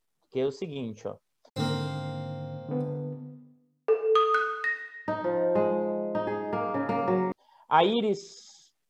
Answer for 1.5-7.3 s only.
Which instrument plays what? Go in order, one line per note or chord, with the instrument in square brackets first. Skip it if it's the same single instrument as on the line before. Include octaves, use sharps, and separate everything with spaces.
[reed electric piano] G#2 D3 D#3 [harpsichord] A#3 C4
[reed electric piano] D3 B3
[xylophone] A4
D#6
F#6
A#6
[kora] D#4
F3
G#3
D#4
G#4
A#3
C#3
A#3
F#3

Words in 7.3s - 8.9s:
A Iris...